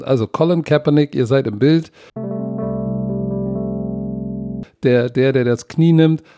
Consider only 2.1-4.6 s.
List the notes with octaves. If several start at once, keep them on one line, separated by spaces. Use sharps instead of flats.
C3 A3
G3
A3
C3
A3
C2 G3
C2
C3 G3
F3
C3 G3
C4
C2 A3